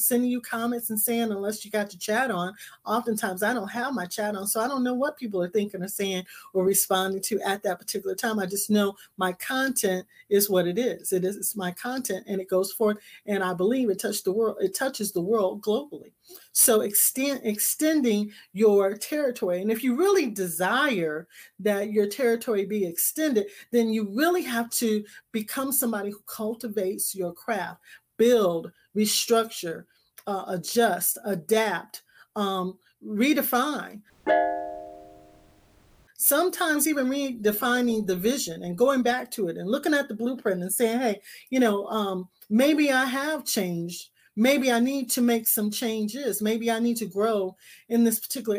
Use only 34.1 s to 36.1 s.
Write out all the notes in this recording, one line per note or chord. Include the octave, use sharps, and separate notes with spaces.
D#4 G4 C5 D#5 F5